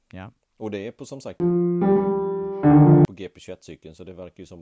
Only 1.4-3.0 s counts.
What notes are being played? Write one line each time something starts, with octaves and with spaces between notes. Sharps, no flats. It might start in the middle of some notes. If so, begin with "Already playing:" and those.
Already playing: F3
G3
G3
D3
D#3
F3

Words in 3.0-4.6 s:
på GP21-cykeln så det verkar ju som